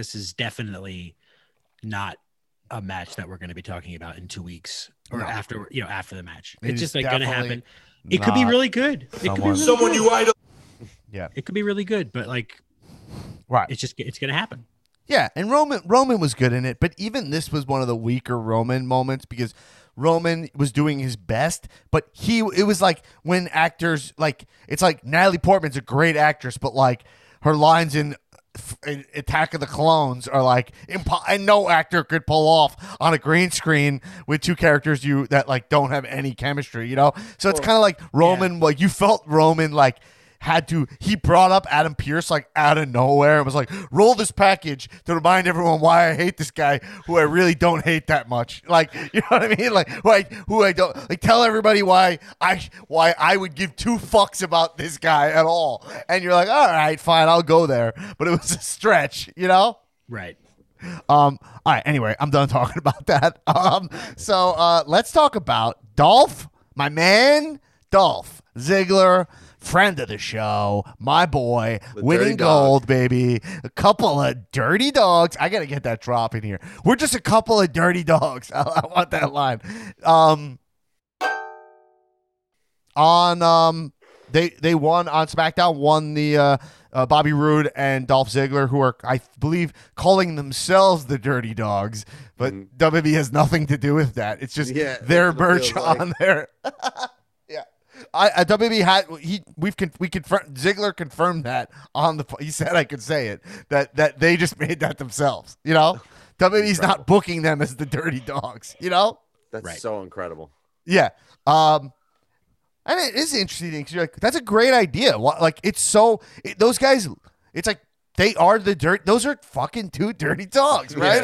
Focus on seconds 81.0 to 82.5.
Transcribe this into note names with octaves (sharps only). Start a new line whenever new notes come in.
F#4 A4 D#5 G5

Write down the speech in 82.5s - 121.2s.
On um. They they won on SmackDown. Won the uh, uh, Bobby Roode and Dolph Ziggler, who are I believe calling themselves the Dirty Dogs, but WWE has nothing to do with that. It's just Mm-hmm. Yeah, their that's what it merch like. on there. yeah, I, I WWE had he we've con, we confirmed Ziggler confirmed that on the he said I could say it that that they just made that themselves. You know, WWE's not booking them as the Dirty Dogs. You know. That's Right. so incredible. Yeah. Um, and it is interesting because you're like, that's a great idea. Wha- Like, it's so it, those guys. It's like they are the dirt. Those are fucking two dirty dogs, right?